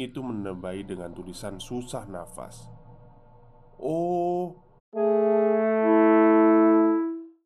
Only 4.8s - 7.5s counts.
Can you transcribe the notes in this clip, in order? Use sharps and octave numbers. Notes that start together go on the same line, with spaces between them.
A3 G#4
E4